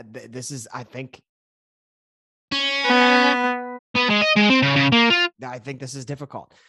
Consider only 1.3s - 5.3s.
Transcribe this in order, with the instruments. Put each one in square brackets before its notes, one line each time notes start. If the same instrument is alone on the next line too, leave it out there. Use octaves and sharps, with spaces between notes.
[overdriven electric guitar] C#4
[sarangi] B3
[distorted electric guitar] B3
G#3
D#5
G#3
C4
C#3
C#3
A#3
F4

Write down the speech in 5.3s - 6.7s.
I think this is difficult.